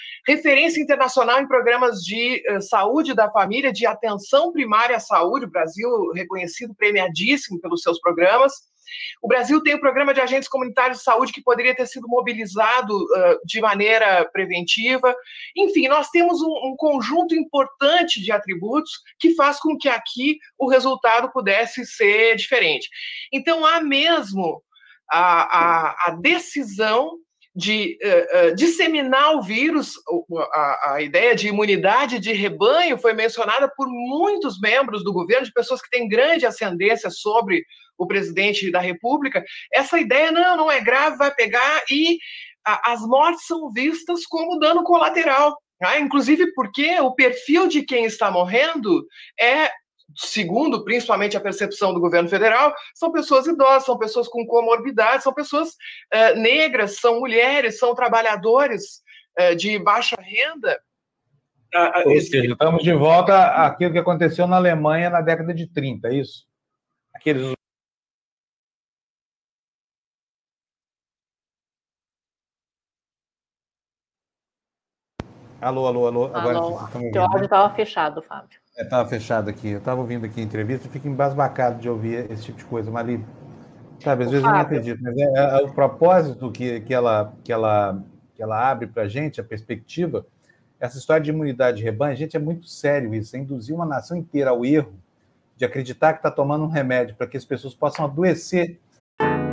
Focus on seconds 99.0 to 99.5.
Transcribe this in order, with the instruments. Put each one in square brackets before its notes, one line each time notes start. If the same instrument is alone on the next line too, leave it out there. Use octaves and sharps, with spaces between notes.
[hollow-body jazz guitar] F2 D3 F3 G#3 B3 A4